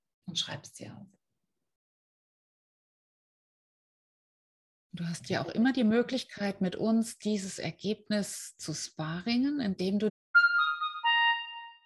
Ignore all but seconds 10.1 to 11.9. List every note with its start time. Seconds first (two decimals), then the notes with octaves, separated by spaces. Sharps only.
10.34 F6
10.57 D#6
10.80 D#6
11.03 A#5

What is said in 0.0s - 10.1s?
und schreibst sie auf. Du hast ja auch immer die Möglichkeit, mit uns dieses Ergebnis zu sparingen, indem du